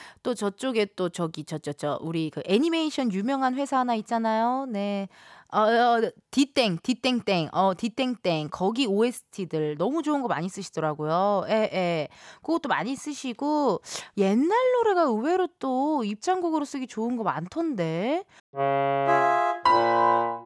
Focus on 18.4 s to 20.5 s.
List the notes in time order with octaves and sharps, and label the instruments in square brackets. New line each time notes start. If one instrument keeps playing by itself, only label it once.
[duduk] C#3
[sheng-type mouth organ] F4 G#4 E5
[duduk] A#2 [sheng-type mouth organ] C5 [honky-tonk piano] B5